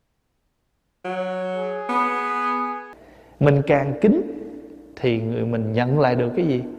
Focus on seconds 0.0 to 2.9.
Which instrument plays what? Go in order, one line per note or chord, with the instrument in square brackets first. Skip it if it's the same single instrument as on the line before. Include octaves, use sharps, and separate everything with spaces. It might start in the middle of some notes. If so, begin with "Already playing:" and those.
[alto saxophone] F#3
[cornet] G#4
[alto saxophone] B3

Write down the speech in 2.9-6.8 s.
Mình càng kính thì người mình nhận lại được cái gì?